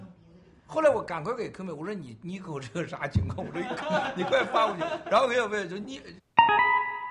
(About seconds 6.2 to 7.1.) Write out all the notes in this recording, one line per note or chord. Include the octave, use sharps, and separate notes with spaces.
A#5
G#4
B5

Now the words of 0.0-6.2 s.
后来我赶快给 Q 妹，我说你你给我这个啥情况？我说你 快发过去。然后给我妹就你